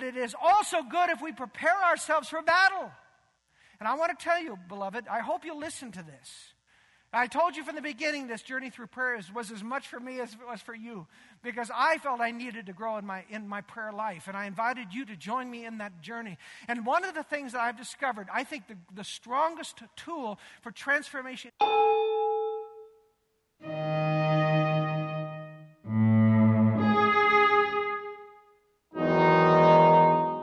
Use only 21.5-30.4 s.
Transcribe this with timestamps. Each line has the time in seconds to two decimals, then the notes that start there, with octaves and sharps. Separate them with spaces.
21.61 A4 G#5
23.64 D#3 D#5
25.89 A2
26.78 G#4
28.94 E2 G#2 D#3 F#3 D#4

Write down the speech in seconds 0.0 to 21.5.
it is also good if we prepare ourselves for battle. And I want to tell you, beloved, I hope you'll listen to this. I told you from the beginning this journey through prayers was as much for me as it was for you because I felt I needed to grow in my, in my prayer life. And I invited you to join me in that journey. And one of the things that I've discovered, I think the, the strongest tool for transformation